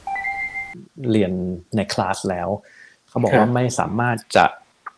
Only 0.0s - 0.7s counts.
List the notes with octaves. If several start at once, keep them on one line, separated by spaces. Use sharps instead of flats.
G5
B6
C7